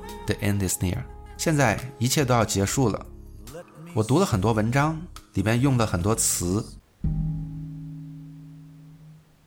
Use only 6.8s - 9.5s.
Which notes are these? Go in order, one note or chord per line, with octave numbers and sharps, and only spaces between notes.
D#3 C#4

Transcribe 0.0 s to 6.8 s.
the end is near。现在一切都要结束了。我读了很多文章，里面用的很多词